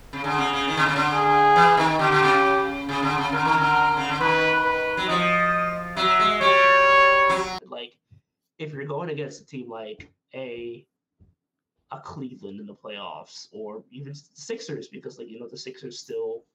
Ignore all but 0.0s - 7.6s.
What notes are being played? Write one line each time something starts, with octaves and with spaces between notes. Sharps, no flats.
C#3
D3 G#4
C#3
C#3
D#3
D3
C#3
D3
G#4
E3
D#3
D3 G4
D3
C#3
C#3 G#4
D3
C#3
D3 A#4
D#3
D3
C#3
D3
D#3 B4
B4
F#3
F3 D#5
F#3 E5
G#3
G3 C#5
F#3